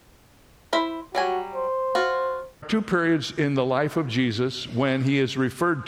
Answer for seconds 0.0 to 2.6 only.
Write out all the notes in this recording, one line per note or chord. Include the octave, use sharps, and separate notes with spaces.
E4 C5 B5
F#3 G3 F#4 G#5
C5
F4 F#4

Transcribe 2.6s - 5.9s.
two periods in the life of Jesus when he is referred